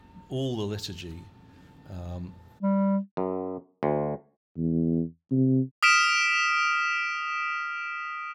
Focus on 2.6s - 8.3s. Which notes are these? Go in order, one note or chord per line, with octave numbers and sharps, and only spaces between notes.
G3
F#2
D2
E2
C3
D#6 F6 B6 D7 E7